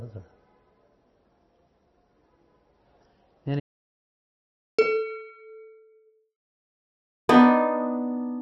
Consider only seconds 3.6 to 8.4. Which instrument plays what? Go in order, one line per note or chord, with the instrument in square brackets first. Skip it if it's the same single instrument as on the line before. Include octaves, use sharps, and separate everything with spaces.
[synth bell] A4
[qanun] B3 D4 D#4